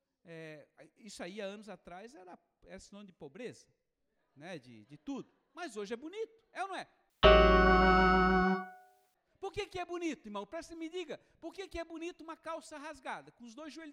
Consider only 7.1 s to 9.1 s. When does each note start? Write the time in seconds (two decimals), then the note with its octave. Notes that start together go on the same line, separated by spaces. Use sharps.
7.24 A1 F#3 G4 D#5 F#5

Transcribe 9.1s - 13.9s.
Por que, que é bonito, irmão? Presta me diga, por que, que é bonito uma calça rasgada, com os dois joelhos